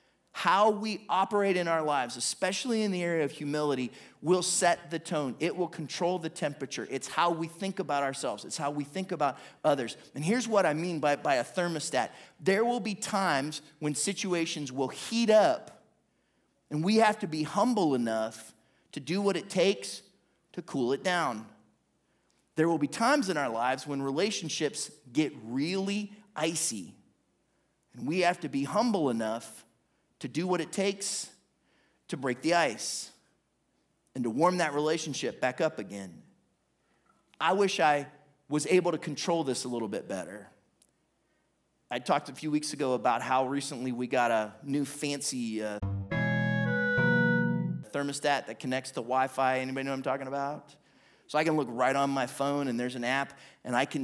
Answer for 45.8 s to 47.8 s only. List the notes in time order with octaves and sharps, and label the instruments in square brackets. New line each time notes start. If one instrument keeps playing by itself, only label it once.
[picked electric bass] G2
[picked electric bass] B2 E3 [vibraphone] G#3 [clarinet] C#5
[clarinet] B4
[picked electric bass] C3 E3 F#3 [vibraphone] A#3